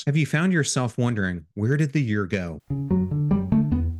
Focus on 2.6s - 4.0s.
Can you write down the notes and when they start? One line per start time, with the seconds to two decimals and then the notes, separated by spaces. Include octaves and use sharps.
2.70 C#3
2.91 F#2 F#3
3.11 D3
3.31 F#2 G3
3.52 D3 A3
3.71 E2 B3